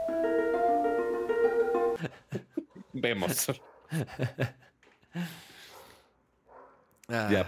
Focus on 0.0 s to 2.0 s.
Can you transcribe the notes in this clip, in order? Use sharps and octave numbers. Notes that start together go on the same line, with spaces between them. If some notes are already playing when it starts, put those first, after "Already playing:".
Already playing: E5
E4
A#4
A#4
F4 F5
D4
A#4
F4
F4
A#4
A#4 G5
A#4
F4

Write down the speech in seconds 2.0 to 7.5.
Vemos. Ya, ah.